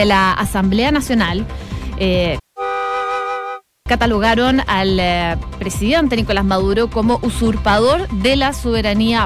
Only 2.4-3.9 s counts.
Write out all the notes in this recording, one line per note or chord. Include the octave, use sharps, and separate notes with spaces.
G4 B4 G5 D#6